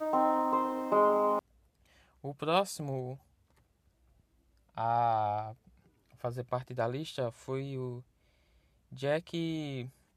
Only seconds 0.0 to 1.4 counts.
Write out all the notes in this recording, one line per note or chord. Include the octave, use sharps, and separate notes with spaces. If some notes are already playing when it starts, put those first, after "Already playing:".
Already playing: D#4
C4
C5
G#3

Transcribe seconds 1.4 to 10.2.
O próximo a fazer parte da lista foi o Jack